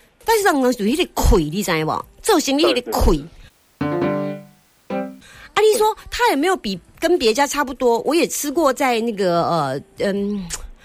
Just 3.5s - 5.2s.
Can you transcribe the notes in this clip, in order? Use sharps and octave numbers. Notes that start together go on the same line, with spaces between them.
D3
F3
D3 G3
G3 C4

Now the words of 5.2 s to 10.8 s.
啊，你说他也没有比跟别家差不多，我也吃过在那个呃嗯。